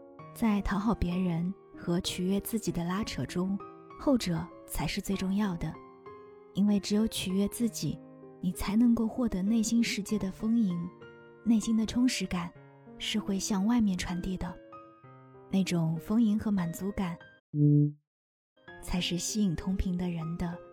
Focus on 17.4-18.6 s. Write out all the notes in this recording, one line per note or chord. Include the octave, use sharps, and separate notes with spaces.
D3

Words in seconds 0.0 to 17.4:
在讨好别人和取悦自己的拉扯中，后者才是最重要的。因为只有取悦自己，你才能够获得内心世界的丰盈，内心的充实感是会向外面传递的。那种丰盈和满足感，